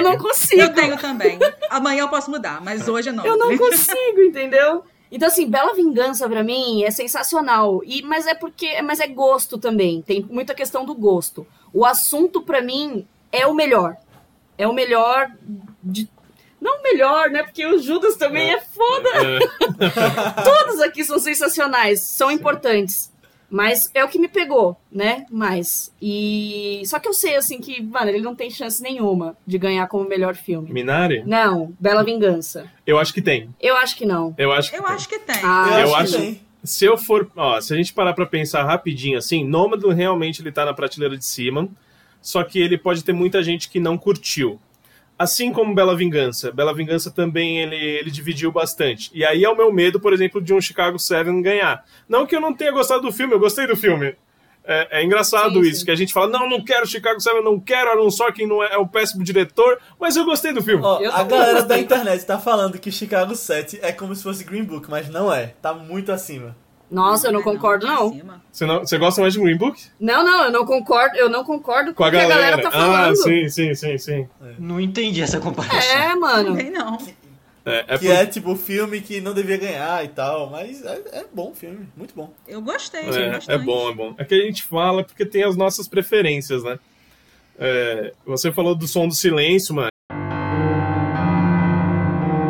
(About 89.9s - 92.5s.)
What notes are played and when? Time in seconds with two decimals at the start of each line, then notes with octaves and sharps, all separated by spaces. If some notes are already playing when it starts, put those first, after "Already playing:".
90.10 G1
90.31 G1
90.52 D#3
90.73 D#3
90.94 G1
91.15 F2
91.37 F2
91.58 G1
91.79 G1
92.00 G1
92.22 D#3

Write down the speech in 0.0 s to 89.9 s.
Eu não consigo. Eu tenho também. Amanhã eu posso mudar, mas hoje não. Eu não consigo, entendeu? Então, assim, Bela Vingança para mim é sensacional. E, mas é porque. Mas é gosto também. Tem muita questão do gosto. O assunto, para mim, é o melhor é o melhor de. Não o melhor, né? Porque o Judas também é, é foda. É. Todos aqui são sensacionais, são Sim. importantes. Mas é o que me pegou, né? Mais. E. Só que eu sei, assim, que, mano, ele não tem chance nenhuma de ganhar como melhor filme. Minari? Não, Bela Vingança. Eu acho que tem. Eu acho que não. Eu acho que eu tem. Acho que tem. Ah, eu, eu acho que tem. Se eu for. Ó, se a gente parar pra pensar rapidinho assim, Nomadland realmente ele tá na prateleira de cima só que ele pode ter muita gente que não curtiu. Assim como Bela Vingança. Bela Vingança também ele, ele dividiu bastante. E aí é o meu medo, por exemplo, de um Chicago 7 ganhar. Não que eu não tenha gostado do filme, eu gostei do filme. É, é engraçado sim, isso, sim. que a gente fala, não, não quero Chicago 7, não quero Aaron Sorkin, não é, é um péssimo diretor, mas eu gostei do filme. Oh, a galera da internet tá falando que Chicago 7 é como se fosse Green Book, mas não é. Tá muito acima. Nossa, eu não concordo, não. Você, não. você gosta mais de Green Book? Não, não, eu não concordo, eu não concordo com, com a, galera. a galera tá falando. Ah, sim, sim, sim, sim. É. Não entendi essa comparação. É, mano. Também não. É, é que por... é tipo filme que não devia ganhar e tal, mas é, é bom filme, muito bom. Eu gostei, é, é bom, é bom. É que a gente fala porque tem as nossas preferências, né? É, você falou do som do silêncio, mano.